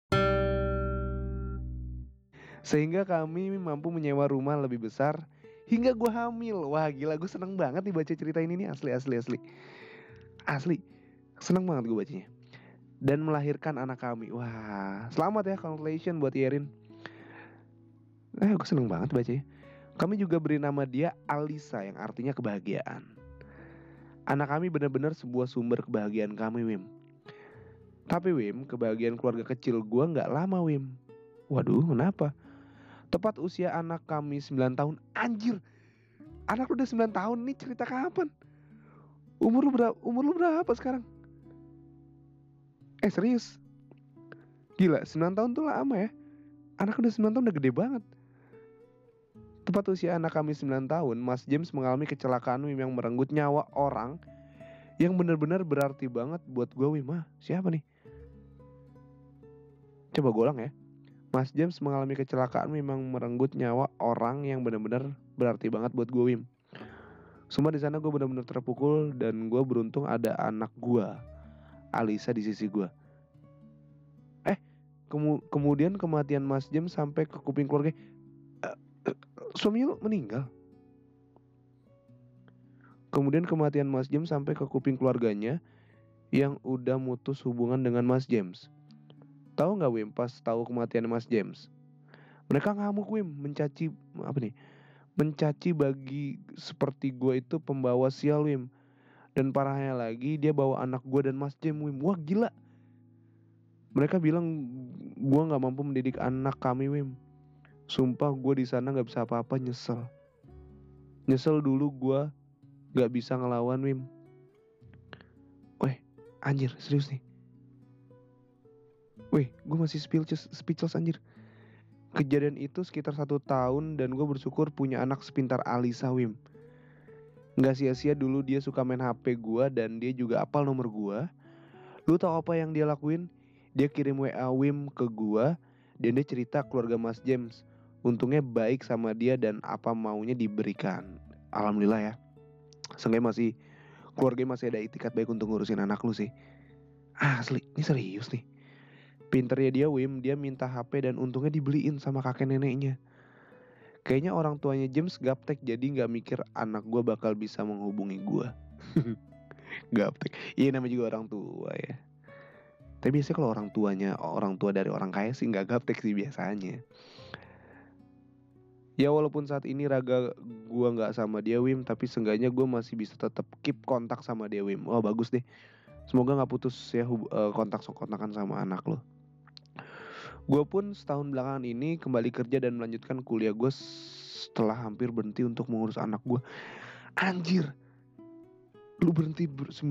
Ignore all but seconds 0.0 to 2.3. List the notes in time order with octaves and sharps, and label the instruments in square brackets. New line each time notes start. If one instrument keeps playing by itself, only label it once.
[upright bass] B1 [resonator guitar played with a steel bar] G3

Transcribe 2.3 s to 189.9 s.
sehingga kami mampu menyewa rumah lebih besar hingga gue hamil. Wah gila gue seneng banget nih baca cerita ini nih asli asli asli. Asli, seneng banget gue bacanya. Dan melahirkan anak kami. Wah, selamat ya, congratulations buat Yerin. Eh, gue seneng banget bacanya. Kami juga beri nama dia Alisa yang artinya kebahagiaan. Anak kami benar-benar sebuah sumber kebahagiaan kami, Wim. Tapi Wim, kebahagiaan keluarga kecil gue nggak lama, Wim. Waduh, kenapa? Tepat usia anak kami 9 tahun. Anjir, anak lu udah 9 tahun nih cerita kapan? Umur lu berapa? Umur lu berapa sekarang? Eh serius? Gila, 9 tahun tuh lama ya. Anak udah 9 tahun udah gede banget. Tepat usia anak kami 9 tahun, Mas James mengalami kecelakaan Wim yang merenggut nyawa orang yang benar-benar berarti banget buat gue Wim. Ah, siapa nih? Coba golang ya. Mas James mengalami kecelakaan memang merenggut nyawa orang yang benar-benar berarti banget buat gue Wim. Semua di sana gue benar-benar terpukul dan gue beruntung ada anak gue, Alisa di sisi gue. Eh, kemu kemudian kematian Mas James sampai ke kuping keluarga suami lu meninggal. Kemudian kematian Mas James sampai ke kuping keluarganya yang udah mutus hubungan dengan Mas James. Tahu nggak Wim pas tahu kematian Mas James? Mereka ngamuk Wim, mencaci apa nih? Mencaci bagi seperti gue itu pembawa sial Wim. Dan parahnya lagi dia bawa anak gue dan Mas James Wim. Wah gila. Mereka bilang gue nggak mampu mendidik anak kami Wim. Sumpah gue di sana nggak bisa apa-apa nyesel. Nyesel dulu gue nggak bisa ngelawan Wim. Weh, anjir serius nih. Weh, gue masih speechless, speechless anjir. Kejadian itu sekitar satu tahun dan gue bersyukur punya anak sepintar Alisa Wim. Gak sia-sia dulu dia suka main HP gue dan dia juga apal nomor gue. Lu tau apa yang dia lakuin? Dia kirim WA Wim ke gue dan dia cerita keluarga Mas James untungnya baik sama dia dan apa maunya diberikan. Alhamdulillah ya. Seenggaknya masih keluarga masih ada itikat baik untuk ngurusin anak lu sih. Asli. Ini serius nih. Pinternya dia Wim dia minta HP dan untungnya dibeliin sama kakek neneknya. Kayaknya orang tuanya James gaptek jadi nggak mikir anak gue bakal bisa menghubungi gue gaptek. Iya namanya juga orang tua ya. Tapi biasanya kalau orang tuanya orang tua dari orang kaya sih nggak gaptek sih biasanya Ya walaupun saat ini raga gue nggak sama dia Wim Tapi seenggaknya gue masih bisa tetap keep kontak sama dia Wim. Wah bagus deh. Semoga nggak putus ya uh, kontak-kontakan sama anak lo. Gue pun setahun belakangan ini kembali kerja dan melanjutkan kuliah gue setelah hampir berhenti untuk mengurus anak gue Anjir! Lu berhenti 9